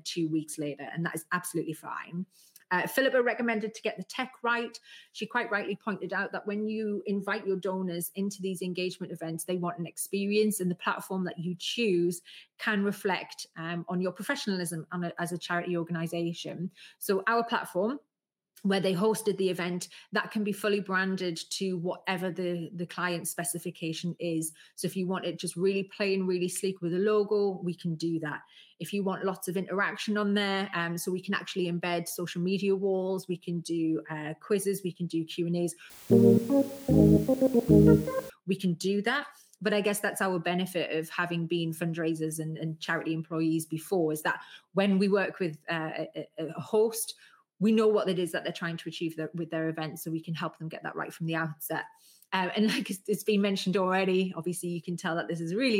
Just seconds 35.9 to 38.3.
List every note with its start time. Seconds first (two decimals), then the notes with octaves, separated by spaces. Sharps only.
36.10 A#2 G3 A#3
36.50 C#4
36.88 D#2 D#3 G#3 C4
37.28 C4
37.41 C4
37.54 A#3
37.68 D#2 D#3 G#3
37.87 A#4
38.07 C5